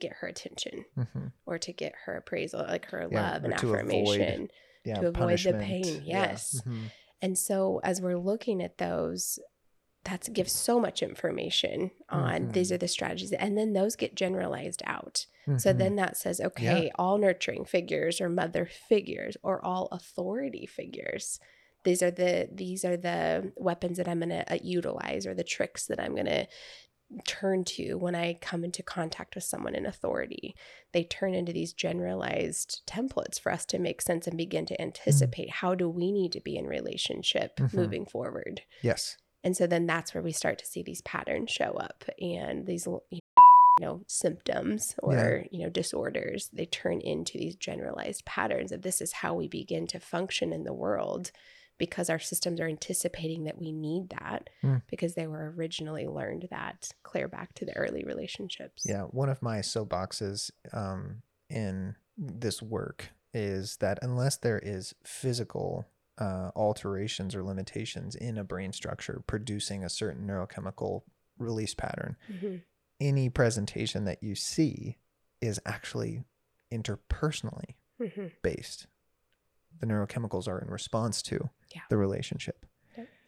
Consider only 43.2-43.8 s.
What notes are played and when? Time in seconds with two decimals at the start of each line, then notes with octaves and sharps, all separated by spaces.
43.37 B5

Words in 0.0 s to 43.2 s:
get her attention or to get her appraisal, like her Yeah, love and to avoid, affirmation? Yeah, to avoid the punishment. pain. Yeah. Yes. Mhm. And so as we're looking at those, that gives so much information on Mm-hmm. these are the strategies. And then those get generalized out. So Mm-hmm. then that says, okay, all nurturing figures or mother figures or all authority figures. These are the these are the weapons that I'm going to uh, utilize or the tricks that I'm going to turn to when I come into contact with someone in authority. They turn into these generalized templates for us to make sense and begin to anticipate how do we need to be in relationship mm-hmm. moving forward. Yes. And so then that's where we start to see these patterns show up and these, you